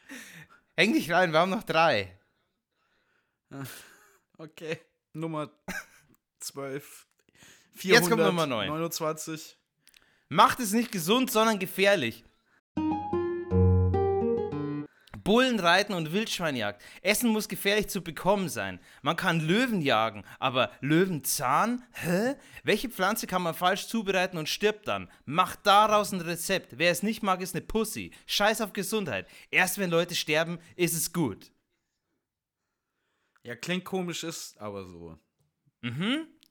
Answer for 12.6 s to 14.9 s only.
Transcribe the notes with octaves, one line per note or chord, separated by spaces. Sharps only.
D#4
G#5
F4
F#2
G4
A#3
G#4
D3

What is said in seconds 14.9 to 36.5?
Bullenreiten und Wildschweinjagd. Essen muss gefährlich zu bekommen sein. Man kann Löwen jagen, aber Löwenzahn? Hä? Welche Pflanze kann man falsch zubereiten und stirbt dann? Macht daraus ein Rezept. Wer es nicht mag, ist eine Pussy. Scheiß auf Gesundheit. Erst wenn Leute sterben, ist es gut. Ja, klingt komisch, ist aber so. Mhm.